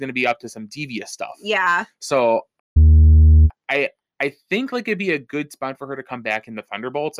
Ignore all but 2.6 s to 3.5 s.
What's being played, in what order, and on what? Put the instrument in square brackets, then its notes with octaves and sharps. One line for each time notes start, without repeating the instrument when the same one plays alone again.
[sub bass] D#2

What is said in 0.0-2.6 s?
gonna be up to some devious stuff yeah, so